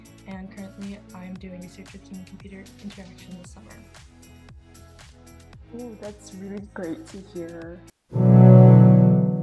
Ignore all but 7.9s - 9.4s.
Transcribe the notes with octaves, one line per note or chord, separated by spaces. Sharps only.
B2 D3 E3 F#3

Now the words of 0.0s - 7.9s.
and currently I'm doing research with human computer interaction this summer. Oh, that's really great to hear.